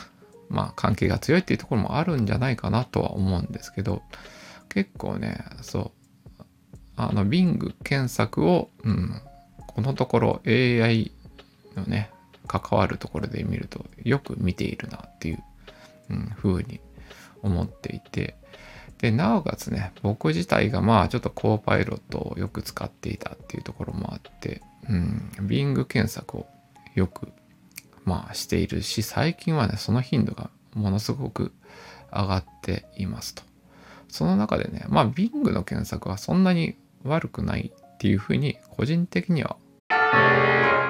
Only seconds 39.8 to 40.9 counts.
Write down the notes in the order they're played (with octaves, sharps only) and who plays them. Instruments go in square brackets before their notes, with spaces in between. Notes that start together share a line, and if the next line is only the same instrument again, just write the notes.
[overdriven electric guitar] A4 [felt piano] F#5 D6 F6
[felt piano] F1 [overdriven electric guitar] G#3 C#4
[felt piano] C6 F6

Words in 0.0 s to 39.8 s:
まあ関係が強いっていうところもあるんじゃないかなとは思うんですけど、結構ね、そう、あの、Bing 検索を、うん、このところ AI のね、関わるところで見るとよく見ているなっていう、うん、風に思っていて、で、なおかつね、僕自体がまあちょっとコーパイロットをよく使っていたっていうところもあって、うん、Bing 検索を よくまあしているし、最近はね、その頻度がものすごく上がっていますと。その中でね、まあ Bing の検索はそんなに悪くないっていうふうに個人的には